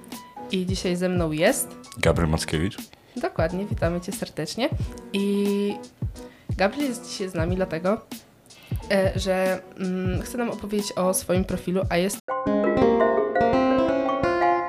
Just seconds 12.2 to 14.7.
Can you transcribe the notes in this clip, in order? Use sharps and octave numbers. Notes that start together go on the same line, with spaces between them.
C5 G5 C6
G#3 C#4
F4 A#4
C4
A#3 G4
C5 E5 G#5 C6
G#4
C5 F5
A#3
C4 F4
A#4 C#5 G5
E4
C#4 C5
G5 C#6
F4 C5
F5 G#5 C6